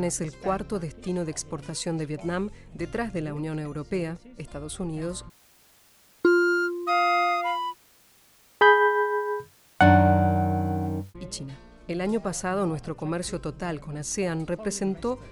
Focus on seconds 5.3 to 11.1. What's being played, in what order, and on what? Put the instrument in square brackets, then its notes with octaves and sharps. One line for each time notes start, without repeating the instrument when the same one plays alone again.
[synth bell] F4 [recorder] F6
[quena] F5 [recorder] D#6
[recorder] B5
[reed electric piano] G#4 B5 G6
[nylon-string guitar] F#2 D#3 D4 [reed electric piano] F#5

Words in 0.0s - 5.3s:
es el cuarto destino de exportación de Vietnam detrás de la Unión Europea, Estados Unidos